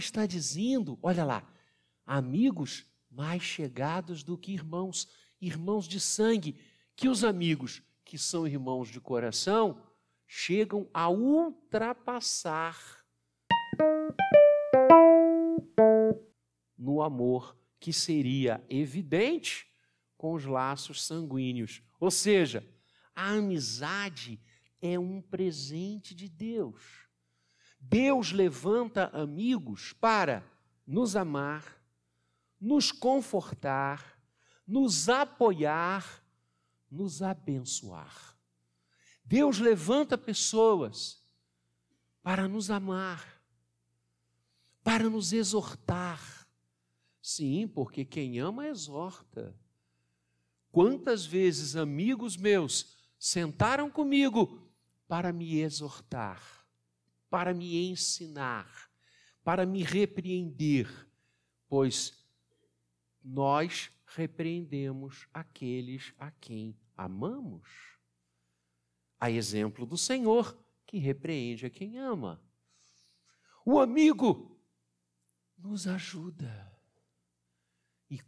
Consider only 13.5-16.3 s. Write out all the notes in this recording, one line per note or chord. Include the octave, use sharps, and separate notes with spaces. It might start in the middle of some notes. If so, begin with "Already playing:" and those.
A#5
D#4
G5
D5
C4
E4
A3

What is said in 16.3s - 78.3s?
no amor que seria evidente com os laços sanguíneos. Ou seja, a amizade é um presente de Deus. Deus levanta amigos para nos amar, nos confortar, nos apoiar, nos abençoar. Deus levanta pessoas para nos amar, para nos exortar. Sim, porque quem ama exorta. Quantas vezes amigos meus sentaram comigo para me exortar, para me ensinar, para me repreender, pois nós repreendemos aqueles a quem amamos. A exemplo do Senhor, que repreende a quem ama. O amigo nos ajuda. E